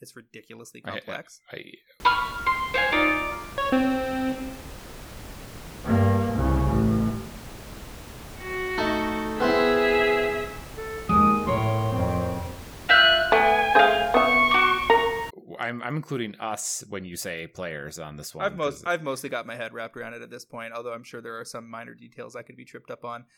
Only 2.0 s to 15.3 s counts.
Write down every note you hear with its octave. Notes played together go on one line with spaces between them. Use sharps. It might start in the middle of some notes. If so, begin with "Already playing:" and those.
B5 C#6 F6
C6
C5 C#5 F5 G#5
D#4 F4 D5
C#5
C4
G2 A#3
C2 C#3
A1
F#4
A3 D#4
B3 C4 E4 G#4 E5
A4
D#2 G#3 D#6
A2 A#4 C#5 C6
F2 C4
F4 E5 F#6 G6
A3 B3 G#5
A3 G#4 C5 F5 G6
B3 E5 C#6
F#4 D6
A#4 A#5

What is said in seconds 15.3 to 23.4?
I'm I'm including us when you say players on this one. I've most I've mostly got my head wrapped around it at this point, although I'm sure there are some minor details I could be tripped up on.